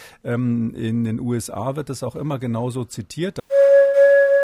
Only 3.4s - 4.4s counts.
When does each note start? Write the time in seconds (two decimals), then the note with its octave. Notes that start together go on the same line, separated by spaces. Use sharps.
3.51 C#5
3.95 C#5